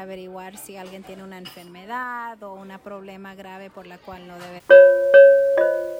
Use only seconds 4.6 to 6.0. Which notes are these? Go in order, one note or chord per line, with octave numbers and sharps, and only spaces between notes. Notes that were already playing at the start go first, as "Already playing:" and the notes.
F4 C5 C#5
C#5
F4 C5 D#5